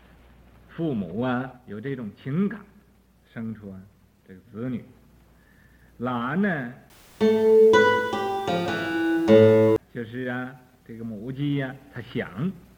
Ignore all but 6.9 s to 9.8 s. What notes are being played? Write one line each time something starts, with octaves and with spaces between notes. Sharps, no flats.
A3
B4
G4
F3
E3
A2